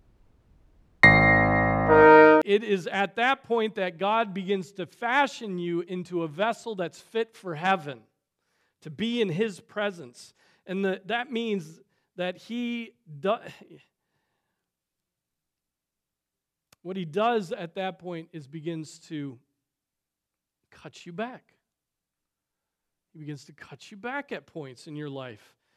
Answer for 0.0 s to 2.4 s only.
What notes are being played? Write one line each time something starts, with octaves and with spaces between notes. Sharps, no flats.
G#1 A#6 C7
D#4 A#4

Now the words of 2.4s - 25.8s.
It is at that point that God begins to fashion you into a vessel that's fit for heaven, to be in His presence. And the, that means that He does. What he does at that point is begins to cut you back he begins to cut you back at points in your life.